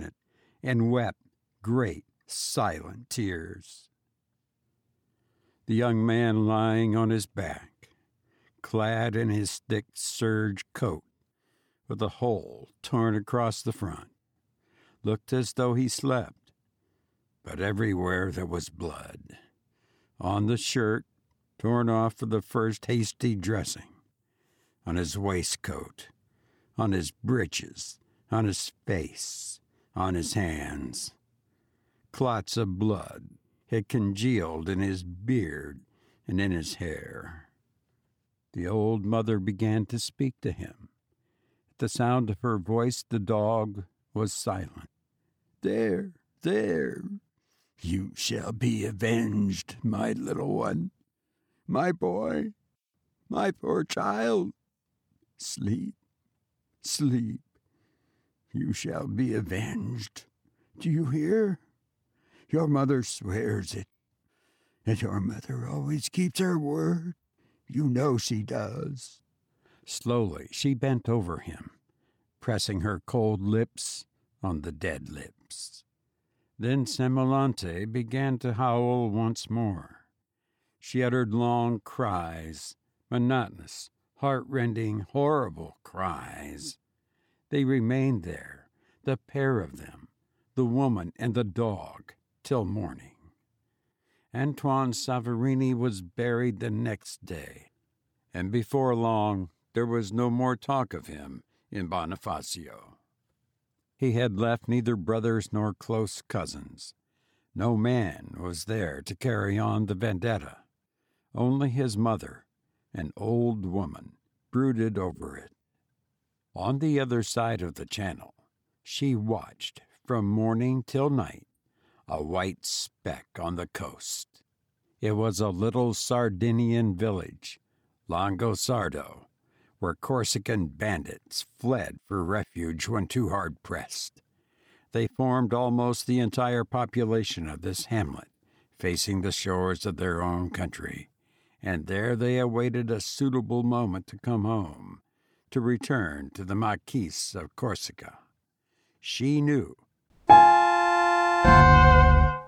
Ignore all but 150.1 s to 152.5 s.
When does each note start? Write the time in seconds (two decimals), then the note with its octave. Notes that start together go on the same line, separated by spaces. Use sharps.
150.30 F4 G#5 A5
151.45 F#1 D2 C5 F#5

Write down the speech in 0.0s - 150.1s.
it, and wept great, silent tears. The young man lying on his back, clad in his thick serge coat, with a hole torn across the front, looked as though he slept, but everywhere there was blood. On the shirt, torn off for the first hasty dressing, on his waistcoat, on his breeches, on his face, on his hands. Clots of blood had congealed in his beard and in his hair. The old mother began to speak to him. At the sound of her voice, the dog was silent. There, there, you shall be avenged, my little one, my boy, my poor child. Sleep, sleep, you shall be avenged. Do you hear? Your mother swears it, and your mother always keeps her word. You know she does. Slowly, she bent over him, pressing her cold lips on the dead lips. Then Semillante began to howl once more. She uttered long cries, monotonous, heartrending, horrible cries. They remained there, the pair of them, the woman and the dog, till morning. Antoine Saverini was buried the next day, and before long there was no more talk of him in Bonifacio. He had left neither brothers nor close cousins. No man was there to carry on the vendetta. Only his mother, an old woman, brooded over it. On the other side of the channel, she watched from morning till night a white speck on the coast. It was a little Sardinian village, Longosardo, where Corsican bandits fled for refuge when too hard pressed. They formed almost the entire population of this hamlet, facing the shores of their own country, and there they awaited a suitable moment to come home, to return to the maquis of Corsica. She knew